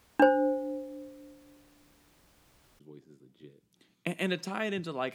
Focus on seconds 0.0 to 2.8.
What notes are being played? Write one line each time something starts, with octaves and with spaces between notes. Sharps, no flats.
D4 C5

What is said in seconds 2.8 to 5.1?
voice is legit. And, and to tie it into like